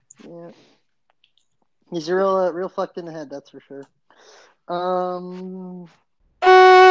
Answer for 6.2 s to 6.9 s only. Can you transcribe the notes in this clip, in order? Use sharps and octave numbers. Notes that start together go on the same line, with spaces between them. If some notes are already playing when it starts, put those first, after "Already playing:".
F#4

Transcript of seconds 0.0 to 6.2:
Yeah. He's real, uh, real fucked in the head, that's for sure. Um,